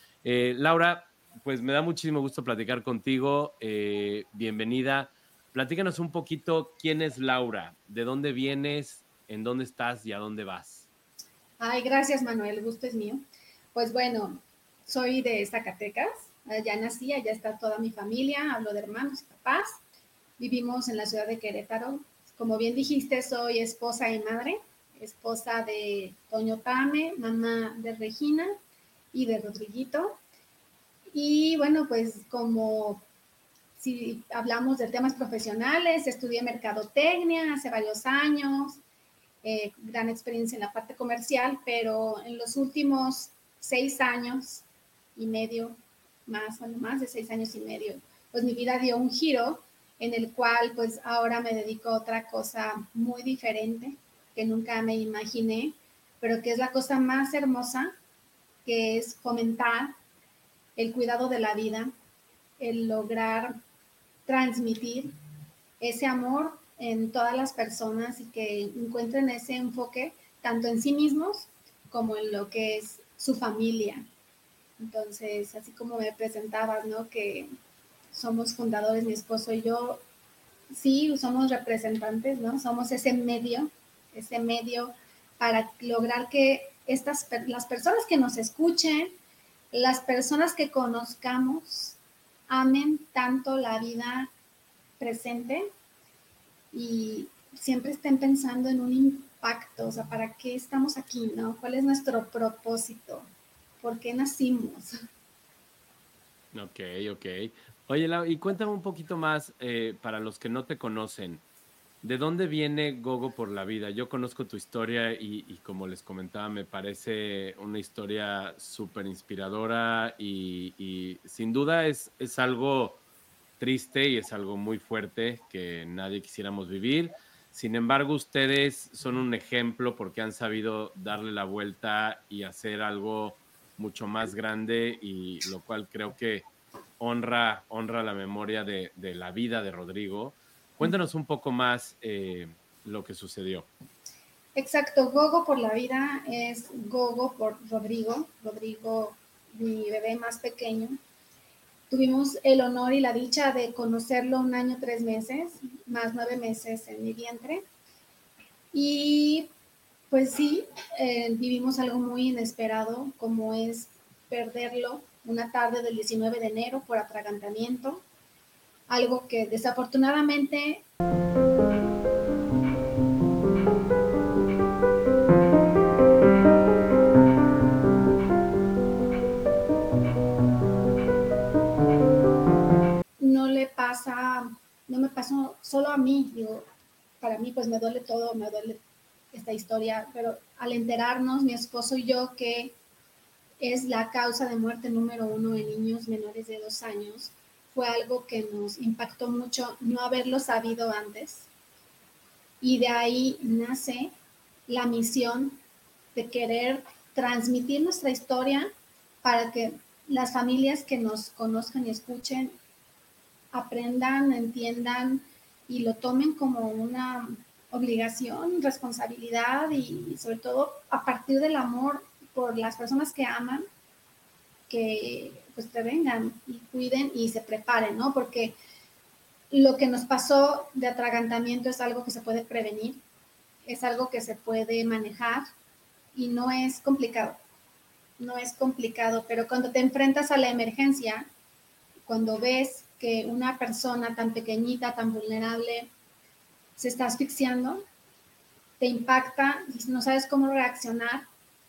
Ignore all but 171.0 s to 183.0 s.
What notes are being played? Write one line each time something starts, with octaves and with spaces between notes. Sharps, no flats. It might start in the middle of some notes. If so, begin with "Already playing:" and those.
Already playing: F3 F4
F3
C4
G#3
F4
C5
D4
C3
C4
C3
F3
G3
G#4
B4
D4
G3
G4
B4
C4
F3
D#4
G4
C4
G3
D#4
G#4
C4
C3
D4
C3
G3
G3
F4
G3
B3
B3
B4
D5
D#4
B2
B3
B2
G3
B3
B4
D#5
D#4
D3
C4
G4
F3
F3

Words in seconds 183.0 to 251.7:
no le pasa, no me pasó solo a mí, digo, para mí pues me duele todo, me duele esta historia, pero al enterarnos mi esposo y yo que es la causa de muerte número uno en niños menores de dos años, fue algo que nos impactó mucho no haberlo sabido antes. Y de ahí nace la misión de querer transmitir nuestra historia para que las familias que nos conozcan y escuchen aprendan, entiendan y lo tomen como una obligación, responsabilidad y sobre todo a partir del amor por las personas que aman, que pues prevengan y cuiden y se preparen, ¿no? Porque lo que nos pasó de atragantamiento es algo que se puede prevenir, es algo que se puede manejar y no es complicado no es complicado, pero cuando te enfrentas a la emergencia, cuando ves que una persona tan pequeñita, tan vulnerable, se está asfixiando, te impacta y no sabes cómo reaccionar,